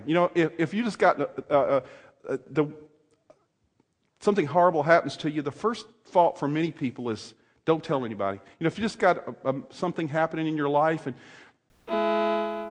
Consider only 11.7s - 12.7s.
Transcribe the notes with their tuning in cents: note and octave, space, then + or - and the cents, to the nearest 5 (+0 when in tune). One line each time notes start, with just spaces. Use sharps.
G#3 +35 E4 +35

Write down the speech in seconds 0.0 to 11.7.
You know, if, if you just got uh, uh, uh, the, something horrible happens to you, the first fault for many people is don't tell anybody. You know, if you just got a, a, something happening in your life and